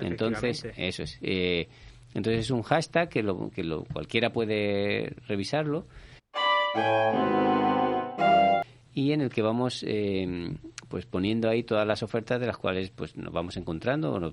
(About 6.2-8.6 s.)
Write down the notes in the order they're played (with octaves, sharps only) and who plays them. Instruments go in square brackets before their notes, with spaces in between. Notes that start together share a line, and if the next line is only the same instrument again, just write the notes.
[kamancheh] D5 B5
[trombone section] A2 [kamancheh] G5 G#5
[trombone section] G#1 C3 [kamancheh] B3 C4
[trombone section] F#2 E3 G3 [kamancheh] F5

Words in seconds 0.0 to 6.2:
Entonces, eso es. Eh, entonces es un hashtag que, lo, que lo, cualquiera puede revisarlo